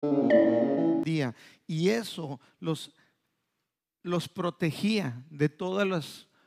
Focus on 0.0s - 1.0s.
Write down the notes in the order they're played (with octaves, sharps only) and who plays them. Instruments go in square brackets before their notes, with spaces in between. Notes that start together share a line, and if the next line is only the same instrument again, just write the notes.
[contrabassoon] D3
C#3
A#2
[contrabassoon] A2 [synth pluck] D5
[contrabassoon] A#2
C#3
E3